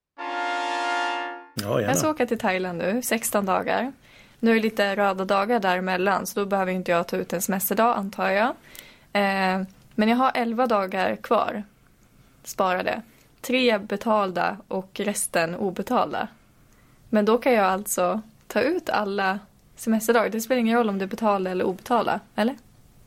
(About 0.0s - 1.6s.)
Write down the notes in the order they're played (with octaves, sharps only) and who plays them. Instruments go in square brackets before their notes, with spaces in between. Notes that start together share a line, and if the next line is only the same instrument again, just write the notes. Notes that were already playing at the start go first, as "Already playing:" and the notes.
[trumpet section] C#4 D4 F4 A#4 F5 A5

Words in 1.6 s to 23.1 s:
Ja, jag ska åka till Thailand nu, 16 dagar. Nu är det lite röda dagar däremellan så då behöver inte jag ta ut en semesterdag antar jag. Eh, men jag har 11 dagar kvar sparade. Tre betalda och resten obetalda. Men då kan jag alltså ta ut alla semesterdagar. Det spelar ingen roll om det är betalda eller obetalda, eller?